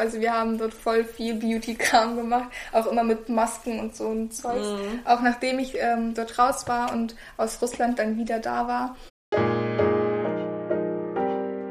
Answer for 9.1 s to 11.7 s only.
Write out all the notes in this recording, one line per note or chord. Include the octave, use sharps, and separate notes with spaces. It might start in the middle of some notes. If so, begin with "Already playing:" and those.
A#2 G#3 D#4 G#4
A#2 G#3 D#4 G#4
F3 G#3 D#4 A#4
F3 G#3 D#4 A#4
G3 C4 G4 A#4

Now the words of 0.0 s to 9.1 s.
Also wir haben dort voll viel Beauty-Kram gemacht, auch immer mit Masken und so ein Zeug. Mhm. Auch nachdem ich ähm, dort raus war und aus Russland dann wieder da war,